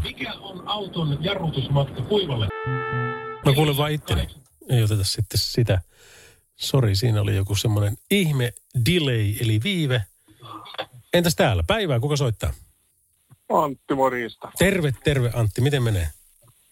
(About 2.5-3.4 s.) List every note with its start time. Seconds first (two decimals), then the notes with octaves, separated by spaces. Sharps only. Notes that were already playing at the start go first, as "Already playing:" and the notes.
Already playing: A4
2.66 C3
2.92 B2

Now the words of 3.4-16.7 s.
Mä kuulen vaan itteni. Ei oteta sitten sitä. Sori, siinä oli joku semmoinen ihme delay, eli viive. Entäs täällä? Päivää, kuka soittaa? Antti morjesta. Terve, terve Antti, miten menee?